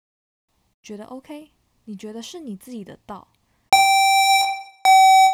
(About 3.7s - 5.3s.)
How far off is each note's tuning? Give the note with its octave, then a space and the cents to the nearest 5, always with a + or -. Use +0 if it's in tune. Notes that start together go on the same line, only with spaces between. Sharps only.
G5 -10
G5 -45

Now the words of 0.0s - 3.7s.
觉得 OK，你觉得是你自己的道。